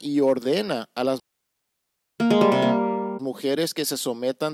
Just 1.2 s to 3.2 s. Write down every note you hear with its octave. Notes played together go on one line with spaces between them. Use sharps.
A#3
G#3
G3
C3
A#3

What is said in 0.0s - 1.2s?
y ordena a las